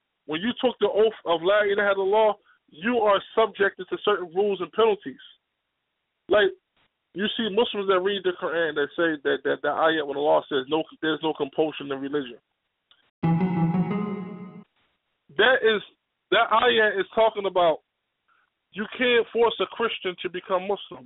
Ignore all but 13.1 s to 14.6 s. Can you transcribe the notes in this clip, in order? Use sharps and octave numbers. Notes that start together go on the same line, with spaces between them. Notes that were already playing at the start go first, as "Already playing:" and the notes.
E3
F#3
E3
F#3
G#3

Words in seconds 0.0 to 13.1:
when you took the oath of La ilaha illallah, you are subjected to certain rules and penalties. Like you see Muslims that read the Quran that say that that the ayat when Allah says no there's no compulsion in religion.